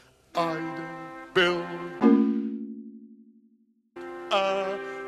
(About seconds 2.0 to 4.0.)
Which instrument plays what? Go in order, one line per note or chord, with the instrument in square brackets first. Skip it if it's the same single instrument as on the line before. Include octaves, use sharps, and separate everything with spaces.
[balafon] A3 A#3 C#4 F4 A#4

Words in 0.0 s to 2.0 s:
I'd build